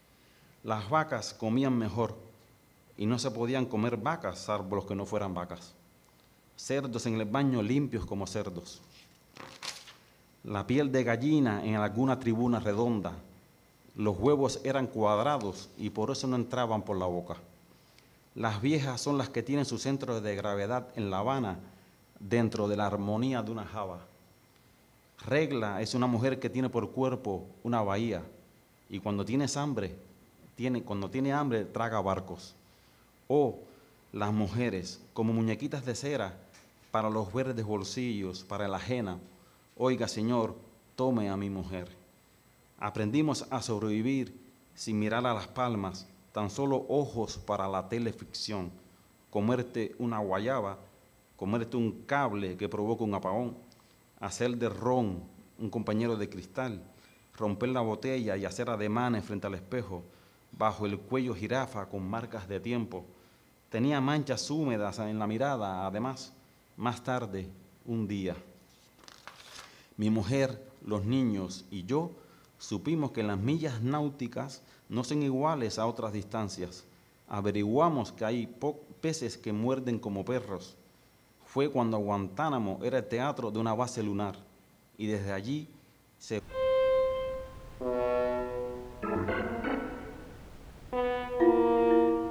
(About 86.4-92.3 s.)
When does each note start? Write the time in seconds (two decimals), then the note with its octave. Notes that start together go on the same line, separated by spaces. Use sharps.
86.50 C5
87.81 B2
89.03 G3 A3 E4 G#4 A4
89.16 F#2 D4 E4 F4
89.28 A3 F#4 B4 C5 F5
89.46 A#3
89.64 C4 C#4 D#4 A4 B4 F#5
90.93 B3
91.40 A#3 E4 F4 F5
91.90 E4